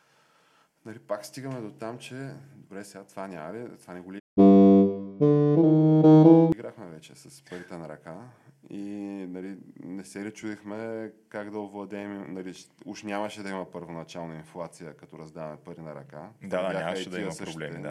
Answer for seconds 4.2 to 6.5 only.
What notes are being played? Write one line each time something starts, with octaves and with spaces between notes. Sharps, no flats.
G2
D3
E3
D#3
D#3
E3